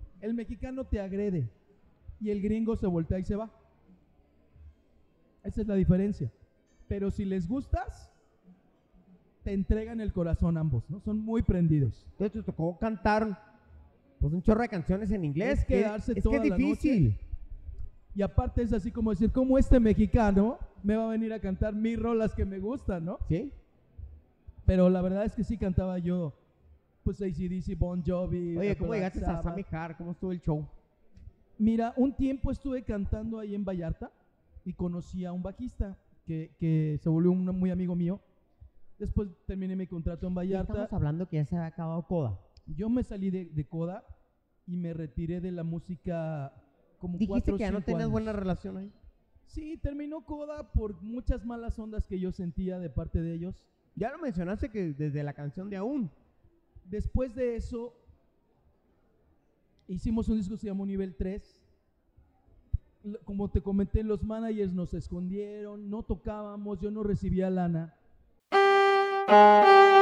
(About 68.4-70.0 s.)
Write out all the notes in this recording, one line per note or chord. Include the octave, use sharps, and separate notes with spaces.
G4
G#3
G4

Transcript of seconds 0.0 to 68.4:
el mexicano te agrede y el gringo se voltea y se va. Esa es la diferencia. Pero si les gustas, te entregan el corazón ambos, ¿no? Son muy prendidos. Entonces te tocó cantar pues un chorro de canciones en inglés. Es que quedarse es toda que es la difícil. Y aparte es así como decir, ¿cómo este mexicano me va a venir a cantar mis rolas que me gustan, no? ¿Sí? Pero la verdad es que sí cantaba yo, pues ACDC, Bon Jovi. Oye, ¿cómo llegaste a. Sammy Har? ¿Cómo estuvo el show? Mira, un tiempo estuve cantando ahí en Vallarta y conocí a un bajista que, que se volvió un muy amigo mío. Después terminé mi contrato en Vallarta. estamos hablando que ya se había acabado Coda. Yo me salí de, de Coda y me retiré de la música como Dijiste cuatro que ya no tenías años. buena relación ahí. Sí, terminó Coda por muchas malas ondas que yo sentía de parte de ellos. Ya lo mencionaste que desde la canción de Aún. Después de eso, hicimos un disco que se llamó Nivel 3. L- Como te comenté, los managers nos escondieron, no tocábamos, yo no recibía lana.